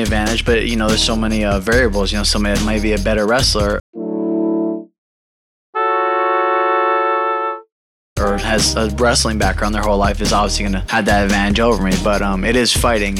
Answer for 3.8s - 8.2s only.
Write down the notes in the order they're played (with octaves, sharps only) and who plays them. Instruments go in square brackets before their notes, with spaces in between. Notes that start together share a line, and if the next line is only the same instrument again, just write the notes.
[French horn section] F#3 A3 D4 E4
[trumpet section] F4 F#4 C#5 [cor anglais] A4